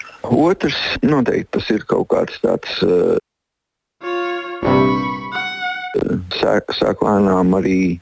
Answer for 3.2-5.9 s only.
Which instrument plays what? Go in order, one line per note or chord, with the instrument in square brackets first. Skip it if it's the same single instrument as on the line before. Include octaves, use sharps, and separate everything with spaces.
[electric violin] F4 C#5
[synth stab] A#1 G2 C3 [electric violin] B5 C#6
[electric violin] F#5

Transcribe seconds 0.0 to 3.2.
Otrs, noteikti tas ir kaut kāds tāds